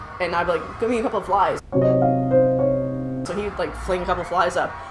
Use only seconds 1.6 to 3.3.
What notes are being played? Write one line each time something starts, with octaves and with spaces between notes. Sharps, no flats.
C3 F#3 C4 C#5
D#5
C#5
F5
C5
C#5